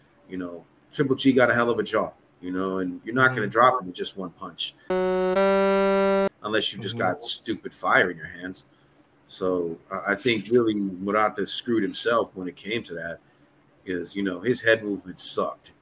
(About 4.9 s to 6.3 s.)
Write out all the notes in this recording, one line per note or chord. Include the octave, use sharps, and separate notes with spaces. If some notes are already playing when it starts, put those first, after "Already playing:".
Already playing: F#3
G3